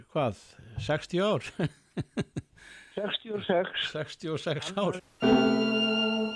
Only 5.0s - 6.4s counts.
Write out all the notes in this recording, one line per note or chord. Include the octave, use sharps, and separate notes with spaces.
C3 A3 B3 G4 F6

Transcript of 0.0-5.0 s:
hvað, 60 ár? 66 66 ár.